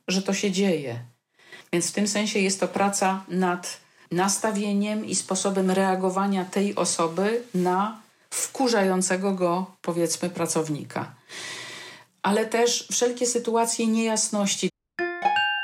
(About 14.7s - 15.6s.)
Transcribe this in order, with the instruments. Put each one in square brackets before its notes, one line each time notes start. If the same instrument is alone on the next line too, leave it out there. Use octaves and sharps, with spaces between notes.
[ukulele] F4 [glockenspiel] A6
[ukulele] F#5 G#5
[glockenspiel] G6 F7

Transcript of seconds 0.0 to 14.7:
że to się dzieje. Więc w tym sensie jest to praca nad nastawieniem i sposobem reagowania tej osoby na wkurzającego go, powiedzmy, pracownika ale też wszelkie sytuacje niejasności.